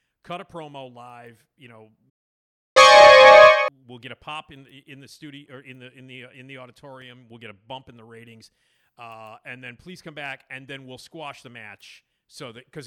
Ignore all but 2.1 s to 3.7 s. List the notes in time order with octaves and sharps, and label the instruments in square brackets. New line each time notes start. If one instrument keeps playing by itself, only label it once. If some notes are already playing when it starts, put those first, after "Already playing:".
[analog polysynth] C5 D5 D#5 G#5 C#6